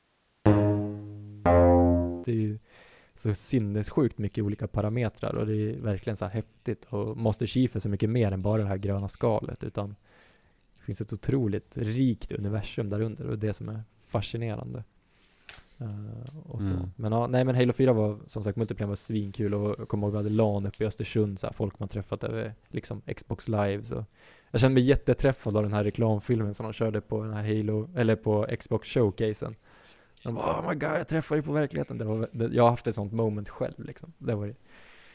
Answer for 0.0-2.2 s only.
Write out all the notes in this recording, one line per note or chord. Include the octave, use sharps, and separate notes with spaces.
G#2
F2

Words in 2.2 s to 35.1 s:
Det är ju så sinnessjukt mycket olika parametrar och det är verkligen så här häftigt och Master Chief är så mycket mer än bara det här gröna skalet utan det finns ett otroligt rikt universum där under och det som är fascinerande. Så. Mm. Men ja, nej men Halo 4 var som sagt multiplayer var svinkul och jag kommer ihåg vi hade LAN uppe i Östersund så här, folk man träffat över liksom Xbox live så jag kände mig jätteträffad av den här reklamfilmen som de körde på den här Halo, eller på Xbox showcasen. De bara, oh my god, jag träffade dig på verkligheten. Det var, det, jag har haft ett sånt moment själv liksom. Det var